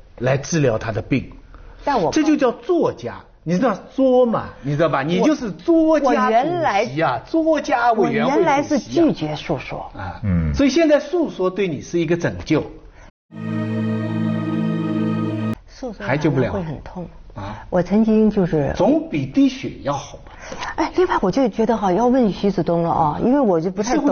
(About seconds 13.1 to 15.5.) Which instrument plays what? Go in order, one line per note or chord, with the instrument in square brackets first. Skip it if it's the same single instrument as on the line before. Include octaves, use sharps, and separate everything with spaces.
[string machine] A2 E3 A3 D#4 D#5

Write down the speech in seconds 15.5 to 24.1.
还救不了会很痛啊我曾经就是总比滴血要好吧？哎，另外我就觉得哈，要问徐子东了啊，因为我就不太懂得。